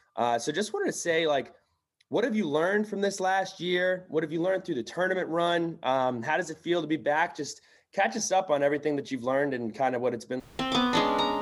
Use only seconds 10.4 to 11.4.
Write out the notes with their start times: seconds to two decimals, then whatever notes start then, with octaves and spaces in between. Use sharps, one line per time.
10.59 C4
10.72 B3 D6
10.93 G#3 C#4 D4
11.19 A#5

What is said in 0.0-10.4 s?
Uh, so just wanted to say, like, what have you learned from this last year? What have you learned through the tournament run? Um, how does it feel to be back? Just catch us up on everything that you've learned and kind of what it's been